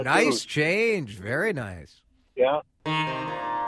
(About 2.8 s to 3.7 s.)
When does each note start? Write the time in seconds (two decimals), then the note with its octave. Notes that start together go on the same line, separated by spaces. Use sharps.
2.86 D#3
3.07 C3
3.28 A#2